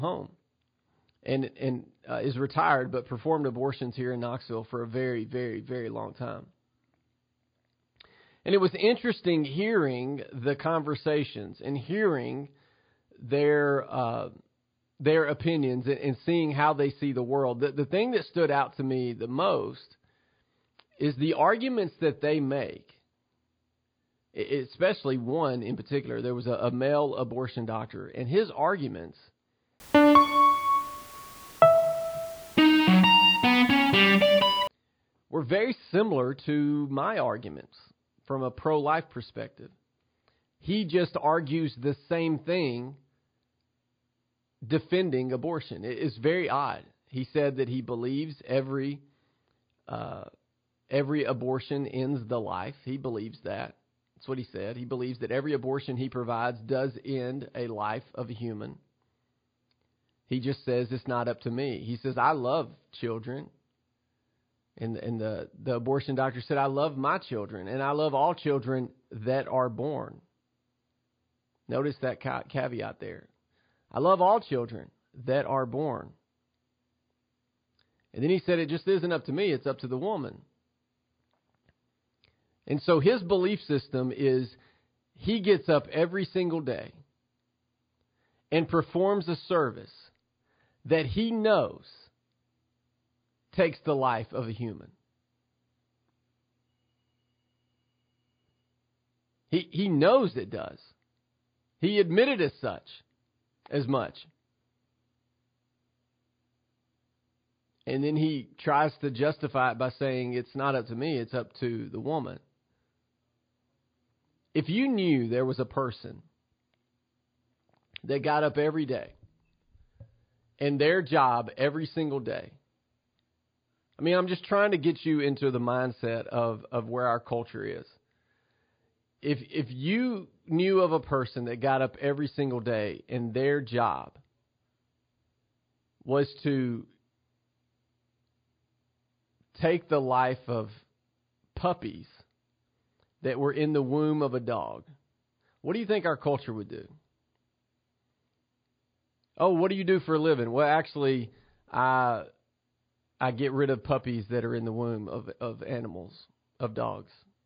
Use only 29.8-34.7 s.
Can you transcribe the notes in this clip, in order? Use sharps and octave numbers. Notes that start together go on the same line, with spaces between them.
D4
C#6
E5
D#4
F#3
A#5
B3
C#4
G3
D5
B5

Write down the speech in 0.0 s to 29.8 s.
home, and and uh, is retired, but performed abortions here in Knoxville for a very, very, very long time. And it was interesting hearing the conversations and hearing their uh, their opinions and, and, seeing how they see the world. The, the thing that stood out to me the most is the arguments that they make. Especially one in particular. There was a, a male abortion doctor, and his arguments